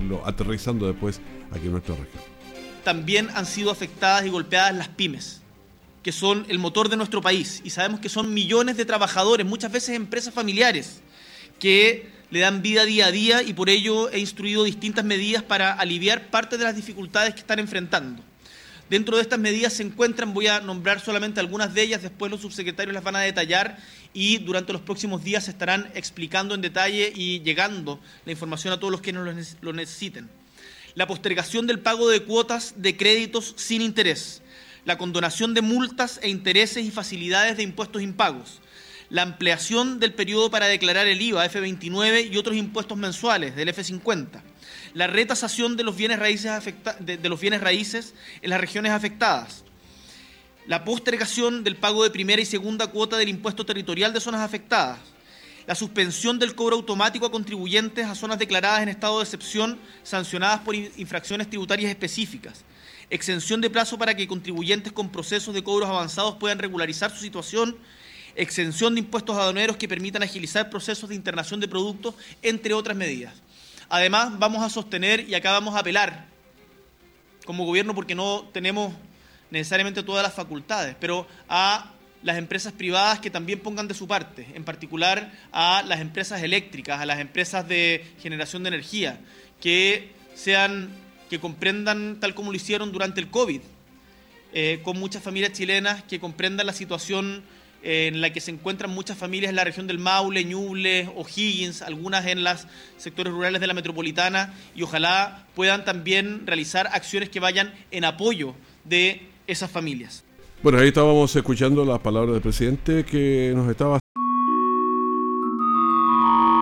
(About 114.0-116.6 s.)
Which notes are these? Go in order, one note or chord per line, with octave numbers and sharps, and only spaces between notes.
B3 C#6
D#4 F#4
B3
D#4 F#4
A#3 E6
D#6
E4 C#6
C#6
A#3 B5
A#5
E4 C#6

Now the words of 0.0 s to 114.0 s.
irlo aterrizando después aquí en nuestra región. También han sido afectadas y golpeadas las pymes, que son el motor de nuestro país. Y sabemos que son millones de trabajadores, muchas veces empresas familiares, que le dan vida día a día y por ello he instruido distintas medidas para aliviar parte de las dificultades que están enfrentando. Dentro de estas medidas se encuentran, voy a nombrar solamente algunas de ellas, después los subsecretarios las van a detallar y durante los próximos días se estarán explicando en detalle y llegando la información a todos los que lo necesiten. La postergación del pago de cuotas de créditos sin interés, la condonación de multas e intereses y facilidades de impuestos impagos, la ampliación del periodo para declarar el IVA F29 y otros impuestos mensuales del F50 la retasación de los bienes raíces, de, los bienes raíces en las regiones afectadas, la postergación del pago de primera y segunda cuota del impuesto territorial de zonas afectadas, la suspensión del cobro automático a contribuyentes a zonas declaradas en estado de excepción sancionadas por infracciones tributarias específicas, exención de plazo para que contribuyentes con procesos de cobros avanzados puedan regularizar su situación, exención de impuestos aduaneros que permitan agilizar procesos de internación de productos, entre otras medidas. Además, vamos a sostener, y acá vamos a apelar como gobierno porque no tenemos necesariamente todas las facultades, pero a las empresas privadas que también pongan de su parte, en particular a las empresas eléctricas, a las empresas de generación de energía, que sean, que comprendan tal como lo hicieron durante el COVID, eh, con muchas familias chilenas que comprendan la situación en la que se encuentran muchas familias en la región del Maule, Ñuble, O'Higgins, algunas en los sectores rurales de la metropolitana, y ojalá puedan también realizar acciones que vayan en apoyo de esas familias. Bueno, ahí estábamos escuchando las palabras del presidente que nos estaba